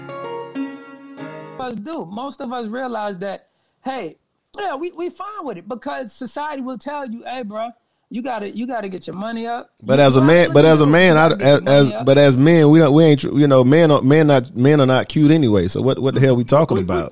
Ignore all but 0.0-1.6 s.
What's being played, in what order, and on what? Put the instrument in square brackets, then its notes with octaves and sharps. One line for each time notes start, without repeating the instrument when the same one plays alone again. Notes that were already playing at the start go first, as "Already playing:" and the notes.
Already playing: [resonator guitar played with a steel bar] C#3 F3
C#5
A#4
C#4
D#3 G#3 C#4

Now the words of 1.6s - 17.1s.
Us do. Most of us realize that. Hey, yeah, we we fine with it because society will tell you, hey, bro, you gotta you gotta get your money up. But You- as a man, but as a man, I, as, as but as men, we don't, we ain't you know men are, men not men are not cute anyway. So what what the hell we talking We- we- about?